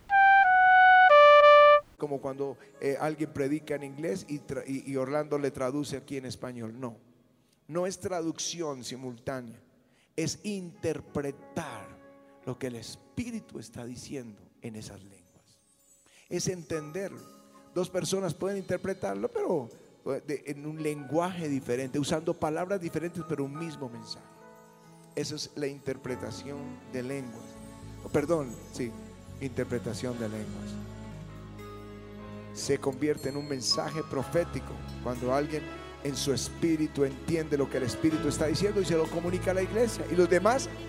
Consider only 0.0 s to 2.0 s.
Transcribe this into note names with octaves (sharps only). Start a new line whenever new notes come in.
G5
F#5
D5
D5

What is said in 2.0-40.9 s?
como cuando eh, alguien predica en inglés y, Orlando le traduce aquí en español. No, no es traducción simultánea, es interpretar lo que el Espíritu está diciendo en esas lenguas. Es entenderlo. Dos personas pueden interpretarlo, pero en un lenguaje diferente, usando palabras diferentes, pero un mismo mensaje. Esa es la interpretación de lenguas. perdón, sí, interpretación de lenguas. Se convierte en un mensaje profético cuando alguien en su espíritu entiende lo que el espíritu está diciendo y se lo comunica a la iglesia. Y los demás